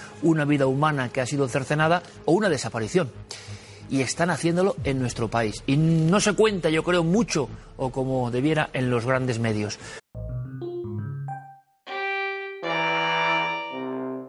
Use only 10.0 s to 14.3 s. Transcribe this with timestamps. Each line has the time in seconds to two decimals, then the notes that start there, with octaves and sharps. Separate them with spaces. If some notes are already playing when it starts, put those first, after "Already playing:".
10.15 A1
10.29 B2
10.45 C3
10.62 F4
10.84 G#2
10.98 C#3
11.28 G5
11.86 G4
12.63 E3 D5 A#5
13.71 C3